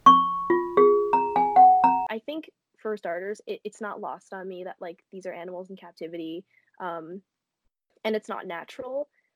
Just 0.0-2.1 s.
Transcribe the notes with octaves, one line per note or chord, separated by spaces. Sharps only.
C#6
F4
G#4
A#5
G#5
F#5
A#5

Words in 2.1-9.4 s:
I think for starters, it, it's not lost on me that like these are animals in captivity, um, and it's not natural.